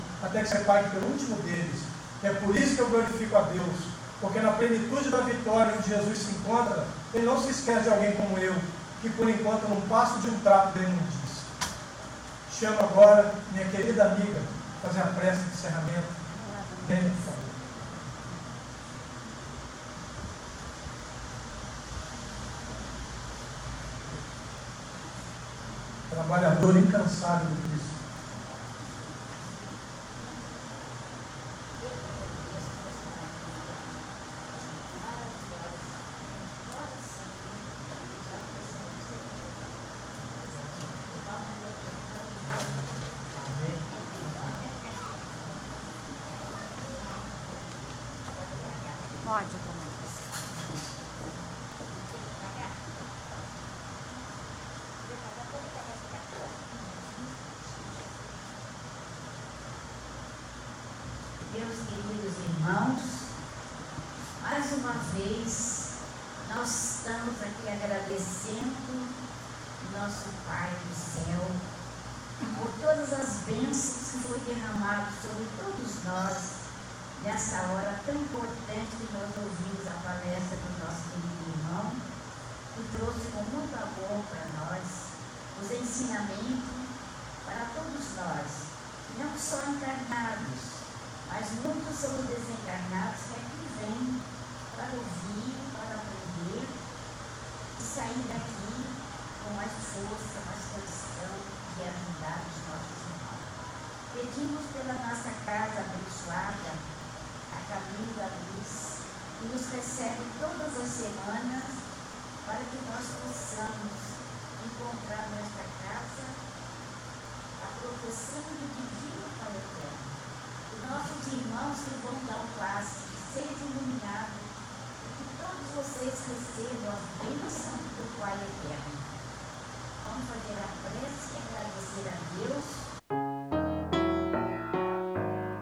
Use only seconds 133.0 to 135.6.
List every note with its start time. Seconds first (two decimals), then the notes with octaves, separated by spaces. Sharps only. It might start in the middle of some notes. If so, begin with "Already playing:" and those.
133.10 C#3 G#4
133.51 E1 D#4
133.92 F#3 E4
134.33 A#1
134.73 F#3
135.15 G#1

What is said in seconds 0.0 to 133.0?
até que você pague pelo último deles. É por isso que eu glorifico a Deus. Porque na plenitude da vitória onde Jesus se encontra, ele não se esquece de alguém como eu, que por enquanto não passo de um trapo de imundícia. Chamo agora minha querida amiga fazer a prece de encerramento. Venha, por favor. trabalhador incansável do Cristo. Pode, comer. Meus queridos irmãos, mais uma vez nós estamos aqui agradecendo nosso Pai do céu por todas as bênçãos que foi derramado sobre todos nós nessa hora tão importante que nós ouvimos a palestra do nosso querido irmão, que trouxe com muito amor para nós os ensinamentos para todos nós, não só encarnados, mas muitos são os desencarnados que aqui vêm para ouvir, para aprender e sair daqui com mais força, mais condição de ajudar os nossos irmãos. Pedimos pela nossa casa abençoada caminho da luz, e nos recebe todas as semanas para que nós possamos encontrar nesta casa a proteção do divino para o eterno. Os nossos irmãos que vão dar o que seja iluminado, e que todos vocês recebam a bênção do Pai Eterno. Vamos fazer a prece e agradecer a Deus